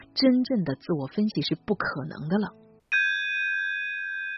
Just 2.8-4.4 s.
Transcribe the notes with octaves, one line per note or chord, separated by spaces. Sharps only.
G6 G#6 D#7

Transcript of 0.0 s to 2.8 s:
真正的自我分析是不可能的了，